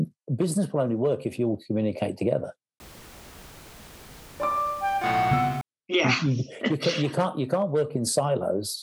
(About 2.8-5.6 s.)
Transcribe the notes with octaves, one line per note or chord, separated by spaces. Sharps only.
D5 C6 D6
G5
B1 A2 F4 F#5
C2 C#3 B3 E6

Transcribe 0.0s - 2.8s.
business will only work if you all communicate together